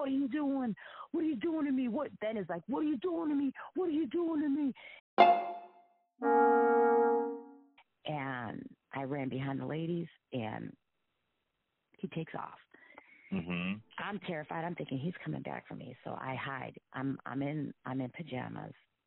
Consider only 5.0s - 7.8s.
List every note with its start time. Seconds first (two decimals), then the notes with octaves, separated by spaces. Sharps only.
5.18 C4 F5 A5
6.22 A#3 B3 C#4